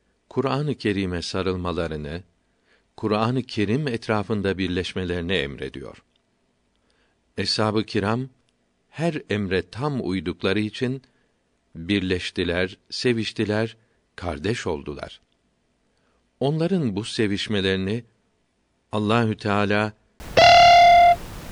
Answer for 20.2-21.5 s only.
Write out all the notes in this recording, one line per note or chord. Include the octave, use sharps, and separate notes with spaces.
E5 F5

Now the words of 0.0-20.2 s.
Kur'an-ı Kerim'e sarılmalarını, Kur'an-ı Kerim etrafında birleşmelerini emrediyor. Eshab-ı kiram her emre tam uydukları için birleştiler, seviştiler, kardeş oldular. Onların bu sevişmelerini Allahü Teala